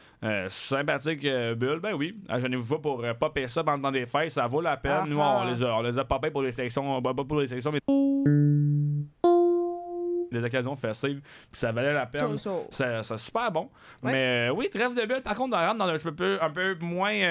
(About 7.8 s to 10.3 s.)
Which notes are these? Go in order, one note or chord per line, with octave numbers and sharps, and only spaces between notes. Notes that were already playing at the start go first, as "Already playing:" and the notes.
C#4
D3
F4